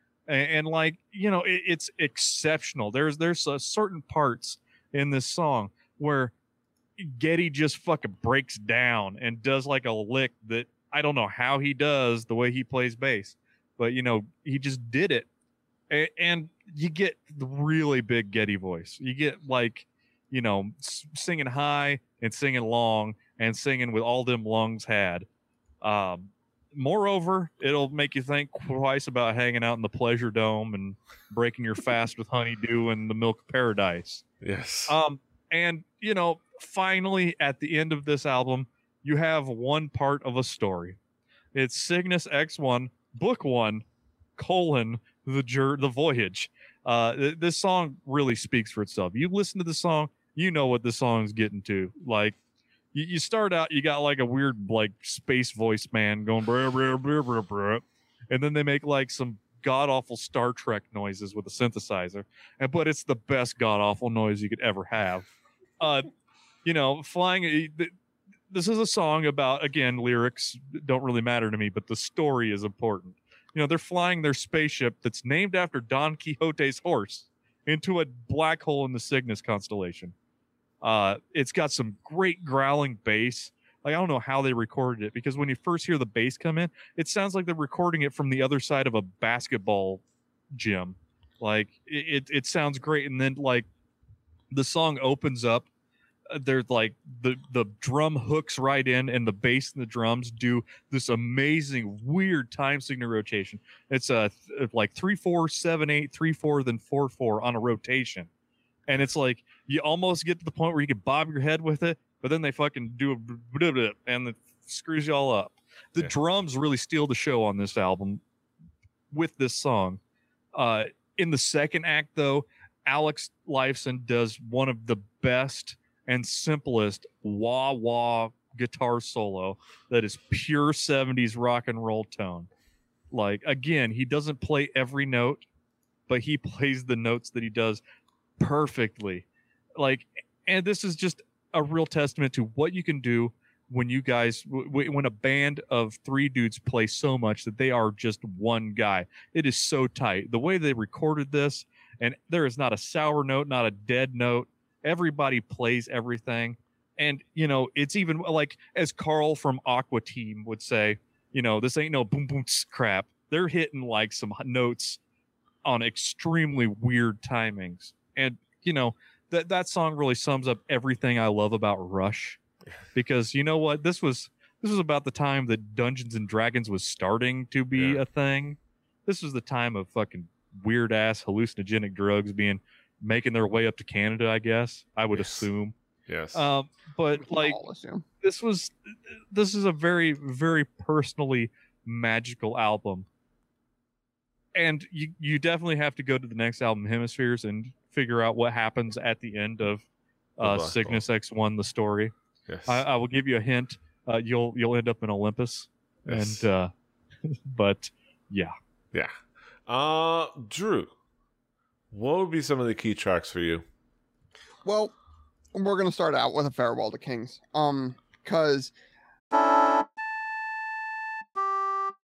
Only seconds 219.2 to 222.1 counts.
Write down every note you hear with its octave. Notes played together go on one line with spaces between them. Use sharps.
C#4 D4 E4 A4
A5
G4